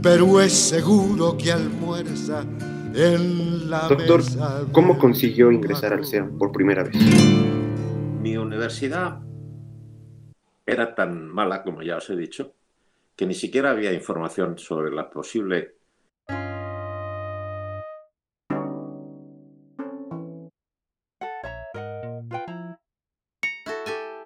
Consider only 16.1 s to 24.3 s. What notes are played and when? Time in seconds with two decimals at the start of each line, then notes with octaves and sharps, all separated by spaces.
16.29 G2 C#4 F4 D#5
18.50 D3 G3 B3 C#4 D#4 F#4
19.79 C4 C#4 A4
20.11 E3
21.21 A4 F#5
21.43 A#1 C#5 E5 A#5
21.74 G#2 A#4 D#5 F#5
22.03 A#2
22.31 F4 B4 G5
22.48 F3 E4 A#5
23.43 A#5 C#7
23.66 E4 F#4 A4
23.86 G4 A4 G#5